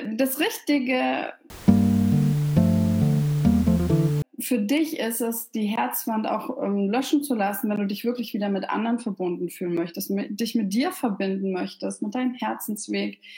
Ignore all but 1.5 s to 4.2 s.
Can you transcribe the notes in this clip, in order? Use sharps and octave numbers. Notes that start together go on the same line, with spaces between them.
G2 G3 A#3
D3
G2 F3 A3
D3
E2 G3 A#3
F3 A3
F3
D3 E3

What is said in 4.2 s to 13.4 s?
für dich ist es, die Herzwand auch ähm, löschen zu lassen, wenn du dich wirklich wieder mit anderen verbunden fühlen möchtest, mit, dich mit dir verbinden möchtest, mit deinem Herzensweg,